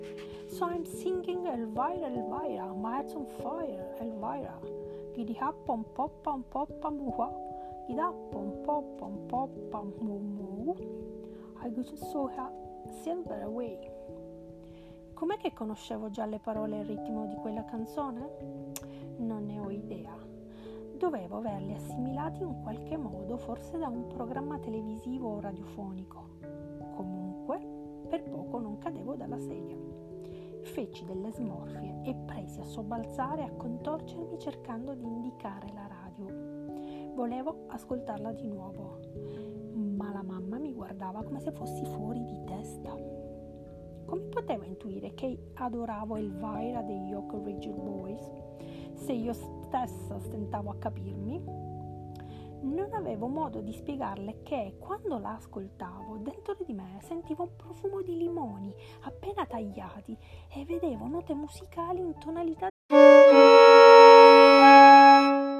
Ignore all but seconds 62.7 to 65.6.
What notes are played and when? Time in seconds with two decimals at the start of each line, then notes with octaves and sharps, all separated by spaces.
62.92 D4 C#5
63.32 C#4 A#4 E6
64.61 G#5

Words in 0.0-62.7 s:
So I'm singing Elvira, Elvira, my heart's on fire, Elvira. Giddy up, pom pop, pom pop, pom Giddy up, pom pop, pom pop, pom mu I got so silver away. Com'è che conoscevo già le parole e il ritmo di quella canzone? Non ne ho idea. Dovevo averli assimilati in qualche modo, forse da un programma televisivo o radiofonico. Comunque, per poco non cadevo dalla sedia. Feci delle smorfie e presi a sobbalzare e a contorcermi cercando di indicare la radio. Volevo ascoltarla di nuovo, ma la mamma mi guardava come se fossi fuori di testa. Come poteva intuire che adoravo Elvira degli Oak Ridge Boys se io stessa stentavo a capirmi? Non avevo modo di spiegarle che quando la ascoltavo dentro di me sentivo un profumo di limoni appena tagliati e vedevo note musicali in tonalità